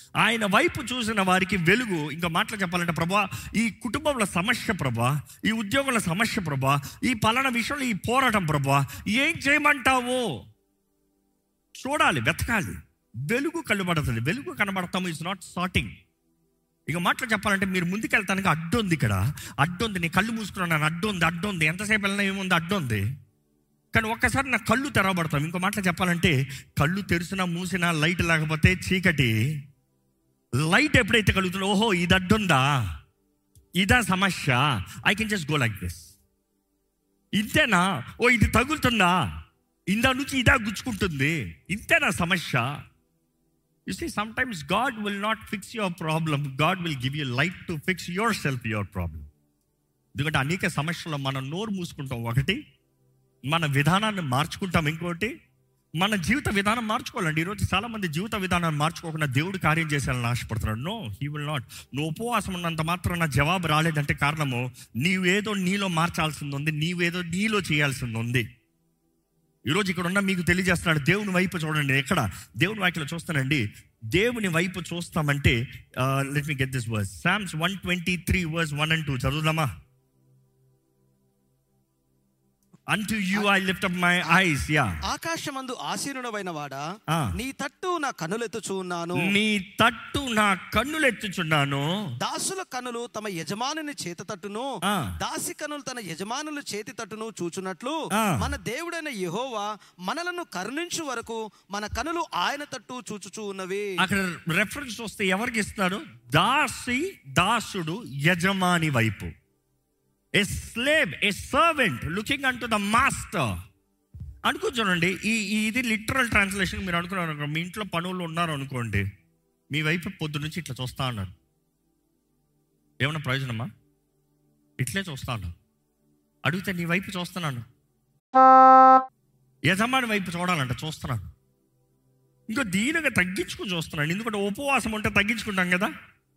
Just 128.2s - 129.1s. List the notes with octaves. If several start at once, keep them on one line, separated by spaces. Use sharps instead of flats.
C4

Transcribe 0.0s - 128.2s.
ఆయన వైపు చూసిన వారికి వెలుగు. ఇంకా మాటలు చెప్పాలంటే ప్రభా ఈ కుటుంబంలో సమస్య ప్రభా ఈ ఉద్యోగుల సమస్య ప్రభా ఈ పలానా విషయంలో ఈ పోరాటం ప్రభా ఏం చేయమంటావు? చూడాలి వెతకాలి. వెలుగు కనబడుతుంది. వెలుగు కనబడతాము ఇస్ నాట్ సార్టింగ్ ఇక మాటలు చెప్పాలంటే మీరు ముందుకెళ్తానికి అడ్డు ఉంది ఇక్కడ. అడ్డు ఉంది నేను కళ్ళు మూసుకున్నాను అడ్డు ఉంది అడ్డు ఉంది ఎంతసేపు వెళ్ళినా ఏముంది? అడ్డు ఉంది కానీ ఒక్కసారి నా కళ్ళు తెరవబడతాం. ఇంకో మాటలు చెప్పాలంటే కళ్ళు తెరిచినా మూసినా లైట్ లేకపోతే చీకటి. లైట్ ఎప్పుడైతే కలుగుతుందో ఓహో ఇది అడ్డుందా? ఇదా సమస్య. I can just go like this ఇంతేనా ఓ ఇది తగులుతుందా? ఇందా నుంచి ఇదా గుచ్చుకుంటుంది. ఇంతేనా సమస్య? You see sometimes God will not fix your problem God will give you light to fix yourself your problem ఎందుకంటే అనేక సమస్యలు మనం నోరు మూసుకుంటాం. ఒకటి మన విధానాన్ని మార్చుకుంటాం. ఇంకోటి మన జీవిత విధానం మార్చుకోవాలండి. ఈరోజు చాలామంది జీవిత విధానాన్ని మార్చుకోకుండా దేవుడు కార్యం చేసేయాలని ఆశపడుతున్నాడు నో హీ విల్ నాట్ నువ్వు ఉపవాసం ఉన్నంత మాత్రం నా జవాబు రాలేదంటే కారణము నీవేదో నీలో మార్చాల్సింది ఉంది నీవేదో నీలో చేయాల్సింది ఉంది. ఈరోజు ఇక్కడ ఉన్న మీకు తెలియజేస్తున్నాడు దేవుని వైపు చూడండి. ఎక్కడ? దేవుని వాక్యలో చూస్తానండి. దేవుని వైపు చూస్తామంటే let me get this verse Psalms one twenty three verse one and two చదువుదామా? Unto you I lift up my eyes yeah ఆకాశమందు ఆసీనుడమైన వాడా. నీ తట్టు నా కన్నులెత్తుచూ ఉన్నాను నీ తట్టు నా కన్నులు ఎత్తుచున్నాను దాసుల కన్నులు తమ యజమానుని చేత తట్టును. దాసి కన్నులు తన యజమానుల చేతి తట్టును చూచున్నట్లు. మన దేవుడైన యెహోవా మనలను కరుణించు వరకు మన కనులు ఆయన తట్టు చూచుచూ ఉన్నవి అక్కడ రెఫరెన్స్ వస్తే ఎవరికి ఇస్తారు దాసి దాసుడు యజమాని వైపు a slave a servant looking unto the master అనుకో ఈ ఇది లిటరల్ ట్రాన్స్లేషన్ మీరు అనుకున్నారు మీ ఇంట్లో పనులు ఉన్నారు అనుకోండి మీ వైపు పొద్దు నుంచి ఇట్లా చూస్తా అన్నారు. ఏమన్నా ప్రయోజనమా? ఇట్లే చూస్తాను అడిగితే నీ వైపు చూస్తున్నాను.